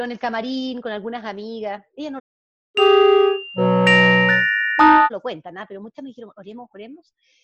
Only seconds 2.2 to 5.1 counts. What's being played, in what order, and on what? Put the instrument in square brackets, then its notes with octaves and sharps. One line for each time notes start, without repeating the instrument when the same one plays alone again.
[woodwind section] G4 G#4 [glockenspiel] F7
[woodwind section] B2 F#3
[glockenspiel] A#6 D7 F7
F#6 A6
[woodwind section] D#4 [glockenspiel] A5 D#6 F#6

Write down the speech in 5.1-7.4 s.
lo cuentan, ¿ah? pero muchas me dijeron, oremos, oremos.